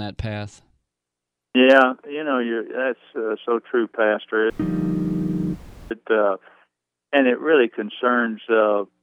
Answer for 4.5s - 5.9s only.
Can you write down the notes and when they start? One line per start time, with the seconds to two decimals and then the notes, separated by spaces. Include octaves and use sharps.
4.60 D3 F3 G3 A#3 D#4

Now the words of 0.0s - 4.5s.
that path. Yeah, you know, you're, that's uh, so true, Pastor.